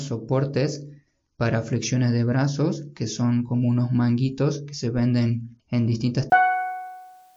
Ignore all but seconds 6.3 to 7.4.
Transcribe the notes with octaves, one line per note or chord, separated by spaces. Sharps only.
F#5